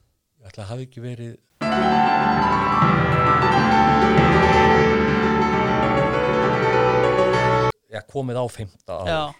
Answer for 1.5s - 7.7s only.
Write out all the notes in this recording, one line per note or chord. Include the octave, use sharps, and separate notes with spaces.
D2 E5
F#5
F#3 G5
D2 A5
D2 A5
G3 A5
A5
A1
B5
G3 C#6
E6
G3
D6
E2
E1
E1 E6
D3 D6
F#3 A5
G5
D2
D2 A4
D2
F#3 G4
E2
B2 G4
A4
F#3
A4
D2
D2
G3
D2
F#3 A4
F#3 A4
B1 G4
B1 A4
D2 C#5
D2 C#5
D2 B4
A4
F#3
A4
B1 G4
G4
B1
A4
F#3 B4
B2
B2 C#5
F#3 C#5
B1 A4